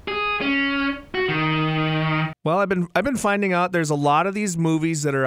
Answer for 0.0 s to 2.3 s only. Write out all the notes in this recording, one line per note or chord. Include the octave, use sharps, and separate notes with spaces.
G#4
C#4
F#4
D#3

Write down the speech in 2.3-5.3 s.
Well, I've been I've been finding out there's a lot of these movies that are